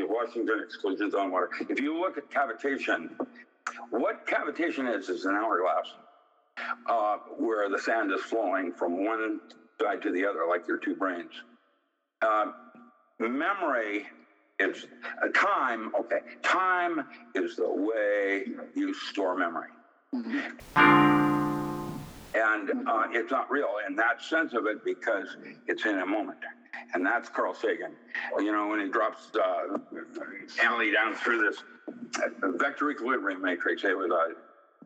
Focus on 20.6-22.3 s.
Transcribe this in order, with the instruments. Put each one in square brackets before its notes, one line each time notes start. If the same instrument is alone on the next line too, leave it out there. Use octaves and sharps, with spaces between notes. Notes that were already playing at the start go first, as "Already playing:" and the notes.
[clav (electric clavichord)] D3 F3 G#3 C4 D4 A#4